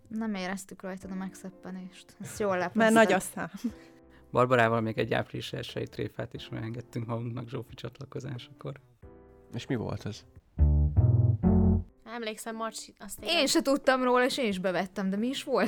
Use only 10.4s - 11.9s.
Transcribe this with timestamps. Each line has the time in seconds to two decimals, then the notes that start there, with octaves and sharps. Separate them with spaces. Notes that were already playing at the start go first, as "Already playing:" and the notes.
10.59 D2
10.97 G#2 B2
11.43 F1 F#3 A3